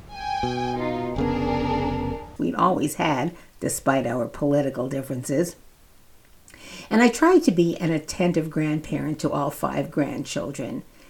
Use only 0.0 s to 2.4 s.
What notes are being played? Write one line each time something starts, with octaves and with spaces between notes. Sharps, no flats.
G5 G#5
B2
D#4 F4
F1 C#3 B3 D4 G#4 A#4